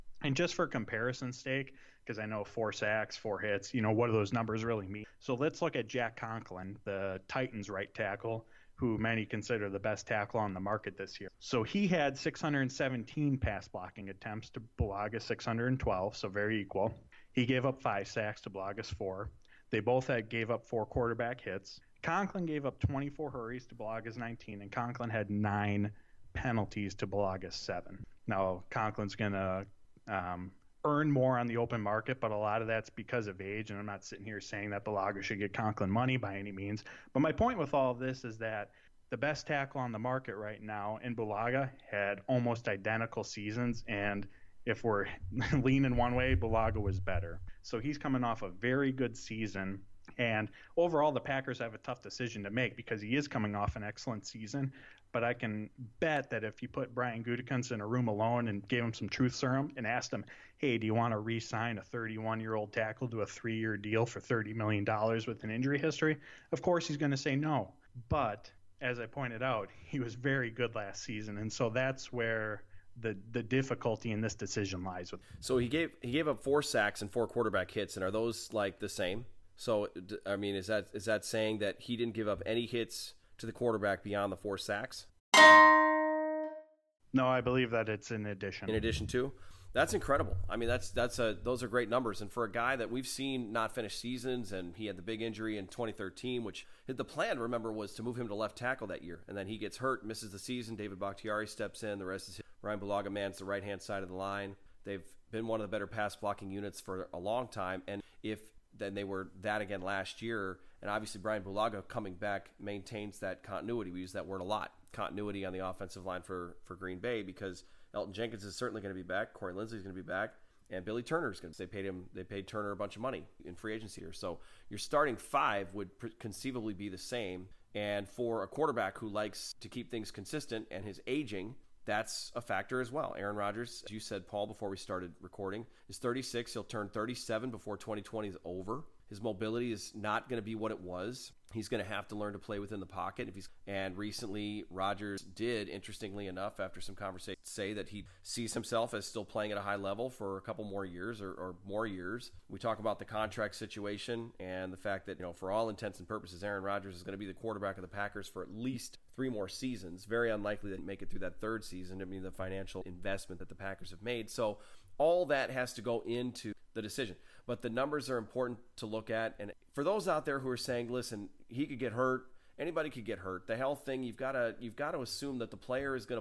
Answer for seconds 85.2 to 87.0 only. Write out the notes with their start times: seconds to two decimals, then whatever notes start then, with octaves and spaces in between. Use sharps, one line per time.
85.34 D#4 C6